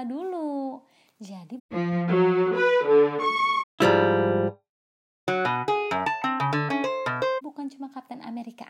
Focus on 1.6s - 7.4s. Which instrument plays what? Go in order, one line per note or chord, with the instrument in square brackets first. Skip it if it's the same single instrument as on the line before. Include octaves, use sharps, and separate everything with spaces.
[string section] F3
F#3
B4
D3
C#6
[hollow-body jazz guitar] G#2 F3 G3 E4
[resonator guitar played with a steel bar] F#3
B2
G#4
F#2
A5
C4
C#3
D3
C#4
C5
B2
C5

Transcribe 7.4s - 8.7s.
bukan cuma Kapten Amerika